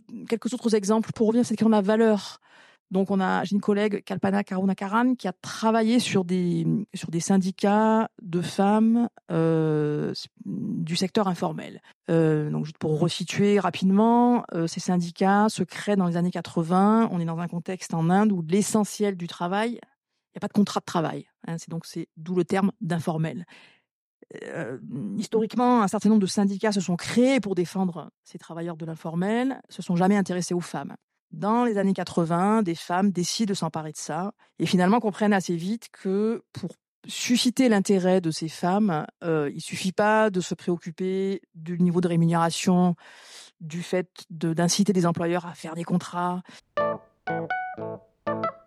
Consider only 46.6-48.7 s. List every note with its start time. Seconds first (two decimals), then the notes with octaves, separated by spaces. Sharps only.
46.77 A2 E3 A3 D5
47.27 A2 E3 A3 F#5
47.50 F#5
47.78 A2 E3 A3
48.27 A2 E3 A3 D5
48.43 E5